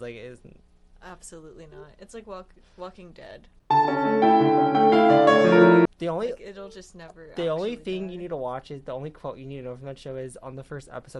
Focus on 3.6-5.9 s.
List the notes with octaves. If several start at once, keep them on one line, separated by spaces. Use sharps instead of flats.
D3 A5
C#4
A3
E4 G5
D3
C#4
A3 G5
E4 F5
D3 D5
A3 C#5
F3
A#4
E4